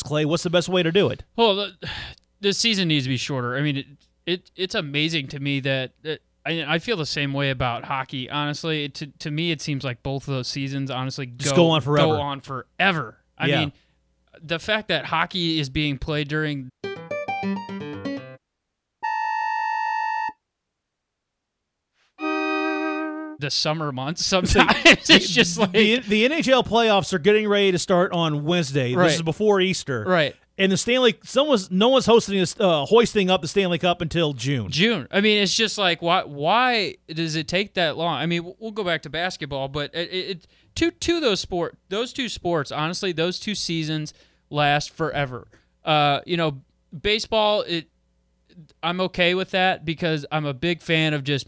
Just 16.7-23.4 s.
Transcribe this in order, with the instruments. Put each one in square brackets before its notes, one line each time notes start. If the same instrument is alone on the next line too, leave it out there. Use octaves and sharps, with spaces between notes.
[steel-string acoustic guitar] G4
E3
D5
G5
G3
A#5
G3
D3
G2
C#4
C3
[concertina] A5 A#5
[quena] D#4 [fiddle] G4 D#6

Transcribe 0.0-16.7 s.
Clay? What's the best way to do it? Well, the, the season needs to be shorter. I mean, it, it it's amazing to me that. that I, I feel the same way about hockey. Honestly, to to me, it seems like both of those seasons, honestly, go, go on forever. Go on forever. I Yeah. mean, the fact that hockey is being played during